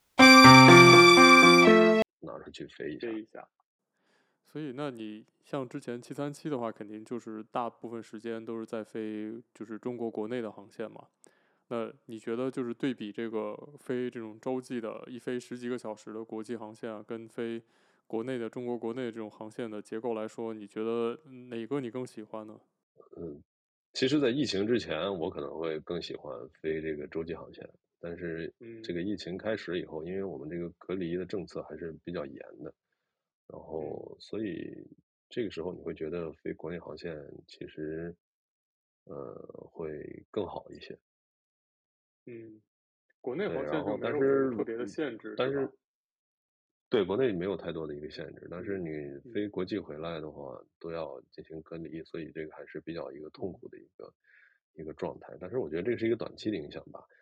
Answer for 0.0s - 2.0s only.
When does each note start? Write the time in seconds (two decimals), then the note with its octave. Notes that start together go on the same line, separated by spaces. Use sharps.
0.19 C4 D6
0.44 C3
0.68 F3 D6
0.93 F3
1.17 C4
1.43 F3
1.67 A3 E5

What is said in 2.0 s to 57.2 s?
拿出去飞一下。飞一下。所以，那你像之前七三七的话，肯定就是大部分时间都是在飞，就是中国国内的航线嘛。那你觉得，就是对比这个飞这种洲际的，一飞十几个小时的国际航线啊，跟飞国内的中国国内这种航线的结构来说，你觉得哪个你更喜欢呢？嗯，其实，在疫情之前，我可能会更喜欢飞这个洲际航线。但是这个疫情开始以后，嗯、因为我们这个隔离的政策还是比较严的，然后所以这个时候你会觉得飞国内航线其实呃会更好一些。嗯，国内航线就没有特别的限制，但是对国内没有太多的一个限制，但是你飞国际回来的话都要进行隔离，所以这个还是比较一个痛苦的一个一个状态。但是我觉得这个是一个短期的影响吧。